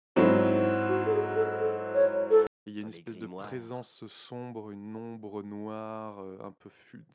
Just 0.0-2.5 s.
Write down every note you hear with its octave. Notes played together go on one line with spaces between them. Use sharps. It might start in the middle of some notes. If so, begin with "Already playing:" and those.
G#2 F#3 C4 E4 A4
F#4
A4
G#4
A4
A4
C#5
A4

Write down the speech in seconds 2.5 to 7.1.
Il y a une espèce de présence sombre, une ombre noire, euh, un peu, fu-